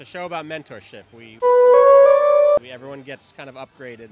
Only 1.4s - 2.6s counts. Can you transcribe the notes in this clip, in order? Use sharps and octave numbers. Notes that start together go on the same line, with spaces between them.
B4
B4
C#5
D5